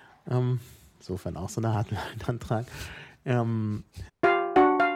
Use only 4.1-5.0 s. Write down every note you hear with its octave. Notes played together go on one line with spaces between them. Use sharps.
F4 G4 F5
D4 F#4 F#5
F5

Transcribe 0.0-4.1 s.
Ähm, insofern auch so eine Art Antrag. Ähm?